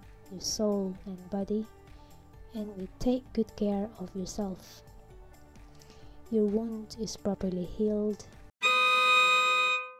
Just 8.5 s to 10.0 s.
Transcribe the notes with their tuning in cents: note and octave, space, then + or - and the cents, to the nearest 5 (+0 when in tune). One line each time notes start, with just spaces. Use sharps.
C5 -45 D#6 +0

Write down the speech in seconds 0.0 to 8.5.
your soul, and body, and we take good care of yourself, your wound is properly healed,